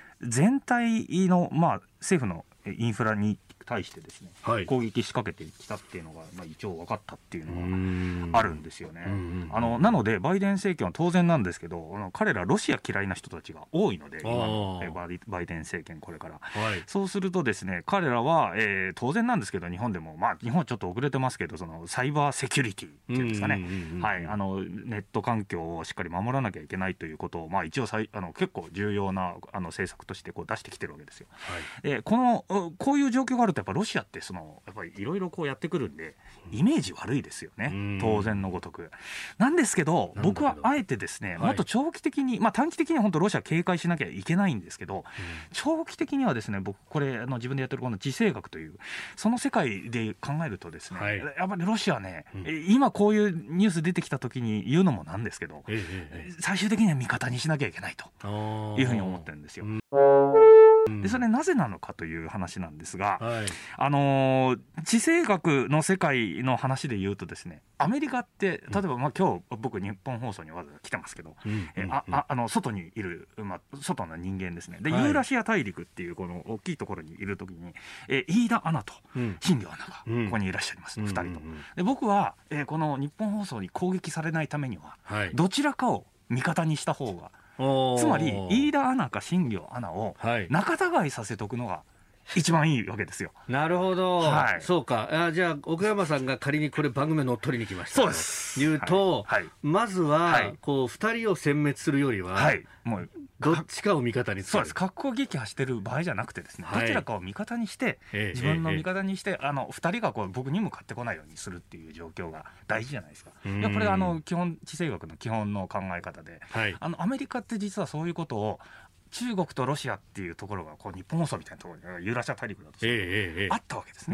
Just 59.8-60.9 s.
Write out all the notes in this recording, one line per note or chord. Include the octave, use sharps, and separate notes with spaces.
C#3
A4